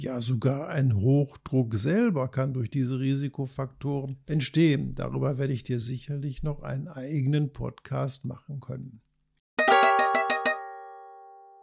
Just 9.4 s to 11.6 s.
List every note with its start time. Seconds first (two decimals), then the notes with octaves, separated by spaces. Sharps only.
9.59 D#5
9.68 G4 A#4 C#5 E5
9.83 E5
9.99 D#5
10.15 E5
10.30 D#5
10.46 D#5